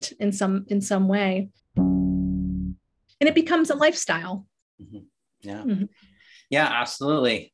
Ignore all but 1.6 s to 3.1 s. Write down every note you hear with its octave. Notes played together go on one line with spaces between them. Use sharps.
D1 F#3 C4 C#4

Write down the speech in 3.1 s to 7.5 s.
And it becomes a lifestyle. Mm-hmm. yeah. Mm-hmm. yeah absolutely.